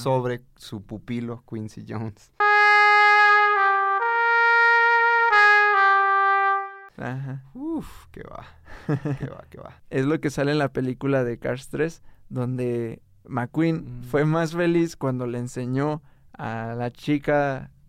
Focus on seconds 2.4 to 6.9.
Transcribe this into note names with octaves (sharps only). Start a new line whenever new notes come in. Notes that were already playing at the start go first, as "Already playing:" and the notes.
Already playing: G#4
G4
A#4
G#4
G4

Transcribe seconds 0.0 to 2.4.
sobre su pupilo Quincy Jones.